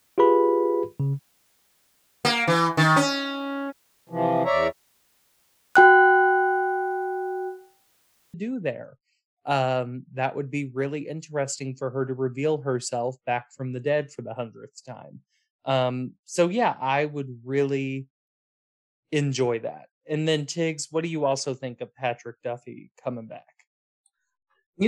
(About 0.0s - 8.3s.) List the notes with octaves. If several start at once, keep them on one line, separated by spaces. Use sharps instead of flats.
F4 G4 G#4 B4 B5
C#3
A#3
E3
D#3
C#4
C3 E3 F3
E2 C#5 D5 E5 A#5
F#4 G5 F#6